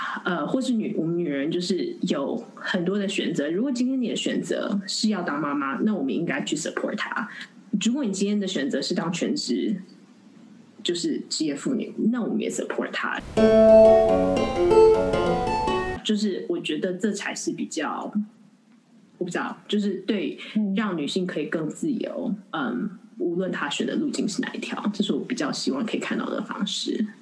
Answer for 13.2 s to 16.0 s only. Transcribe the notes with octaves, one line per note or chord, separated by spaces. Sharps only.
A3
A4
F#4
F#2
C4
F3
A4
F#2
F3
B3
A5
F#4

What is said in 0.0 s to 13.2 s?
呃，或是女我们女人，就是有很多的选择。如果今天你的选择是要当妈妈，那我们应该去 support 她。如果你今天的选择是当全职，就是职业妇女，那我们也 support 她。